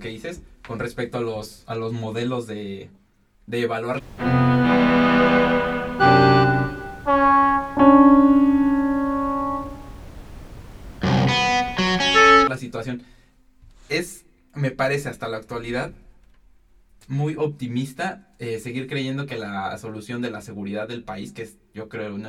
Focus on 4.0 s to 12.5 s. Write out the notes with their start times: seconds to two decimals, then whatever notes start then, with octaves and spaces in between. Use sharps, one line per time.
4.20 F2 C3 B3
4.63 E3 G3 G#3
6.00 F#2 C3 D4 G4 F#6
7.08 C#4
7.77 C#4 D4
11.03 C2 F#2
11.29 B3
11.79 F#3
12.00 C#4
12.15 A4